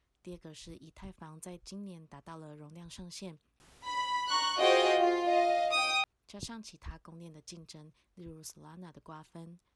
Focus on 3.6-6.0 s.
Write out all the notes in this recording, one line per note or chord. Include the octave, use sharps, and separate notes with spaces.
B5
A#5 C#6 F#6
F4 F#4 G#4 C5 D#5 G5
F4
D#5 F5
G5 D#6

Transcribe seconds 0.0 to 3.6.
第二个是以太坊在今年达到了容量上限，